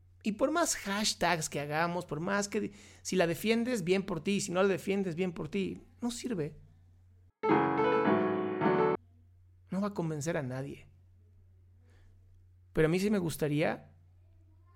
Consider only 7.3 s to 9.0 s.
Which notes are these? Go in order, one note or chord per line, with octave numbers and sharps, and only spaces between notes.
A4
F#2 C#3 E3 G#4
A4
B4
A4
A1 G#2 F#3 B4
E2 D3 F#3
A4